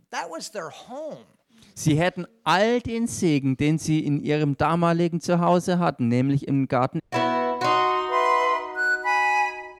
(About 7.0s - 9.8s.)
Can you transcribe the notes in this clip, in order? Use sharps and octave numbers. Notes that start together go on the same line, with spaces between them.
B3 E4 F#4
D#4 F#4 C6
B4 E5 C6
F#6
G#5 B5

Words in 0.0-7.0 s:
That was their home. Sie hätten all den Segen, den sie in ihrem damaligen Zuhause hatten, nämlich im Garten